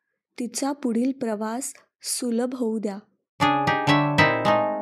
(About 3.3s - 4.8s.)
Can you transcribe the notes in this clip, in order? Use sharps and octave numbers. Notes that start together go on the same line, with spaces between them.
C#3 D4 G#4
D#4 G4 G#4
D3 G3 C#5 E5
A#2 C4 D#4 E4 E5
G#3 A3 D#4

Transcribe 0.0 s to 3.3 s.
तिचा पुढील प्रवास सुलभ होऊ द्या.